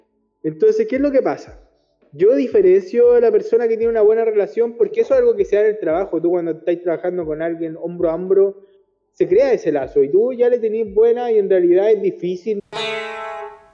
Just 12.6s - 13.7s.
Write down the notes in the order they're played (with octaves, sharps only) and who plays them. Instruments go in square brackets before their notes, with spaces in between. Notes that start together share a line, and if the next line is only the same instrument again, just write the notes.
[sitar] G#3 A3